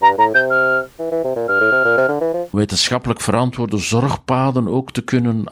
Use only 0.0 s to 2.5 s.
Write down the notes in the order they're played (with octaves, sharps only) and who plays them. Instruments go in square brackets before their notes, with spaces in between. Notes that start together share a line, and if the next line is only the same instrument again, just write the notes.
[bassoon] G2 [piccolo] A#5
[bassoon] A2 [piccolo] A#5
[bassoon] C3 [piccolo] G6
[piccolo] F6
[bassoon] E3
E3
C3
A#2
[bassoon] G2 [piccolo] F6
[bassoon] A2
C3
A#2
C3
D3
E3
F3